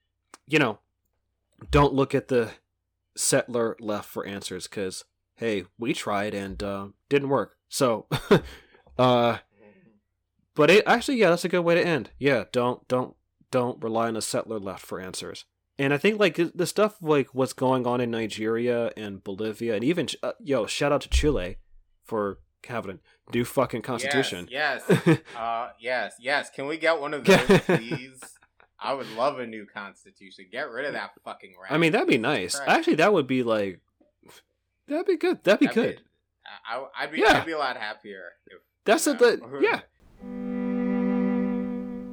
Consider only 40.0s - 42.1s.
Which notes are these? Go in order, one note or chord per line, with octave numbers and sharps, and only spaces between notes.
G3 B3